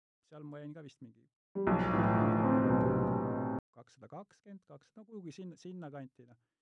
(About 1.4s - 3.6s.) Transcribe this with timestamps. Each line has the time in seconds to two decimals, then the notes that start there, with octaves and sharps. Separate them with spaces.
1.55 G3
1.67 B1 F3
1.93 A2 E3
2.18 D3 F3
2.44 C4
2.64 B2
2.70 B1
2.82 C3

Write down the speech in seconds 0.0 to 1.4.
seal ma jäin ka vist mingi